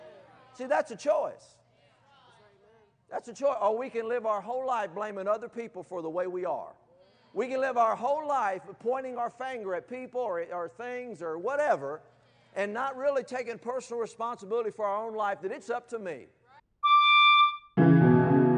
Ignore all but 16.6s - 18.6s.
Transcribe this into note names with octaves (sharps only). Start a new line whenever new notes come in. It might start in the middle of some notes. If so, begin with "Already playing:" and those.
D6
C#3 E3
B2
C#3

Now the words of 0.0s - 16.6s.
See, that's a choice. That's a choice. Or we can live our whole life blaming other people for the way we are. We can live our whole life pointing our finger at people or, or things or whatever and not really taking personal responsibility for our own life that it's up to me.